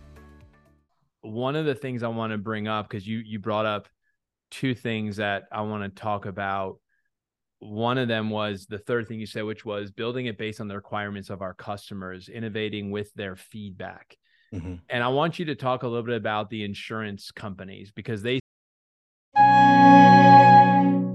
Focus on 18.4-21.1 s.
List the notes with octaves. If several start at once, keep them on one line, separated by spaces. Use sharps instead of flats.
B2 F#3 C#4 G#5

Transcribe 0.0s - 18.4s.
One of the things I want to bring up, because you you brought up two things that I want to talk about. One of them was the third thing you said, which was building it based on the requirements of our customers, innovating with their feedback. Mm-hmm. And I want you to talk a little bit about the insurance companies because they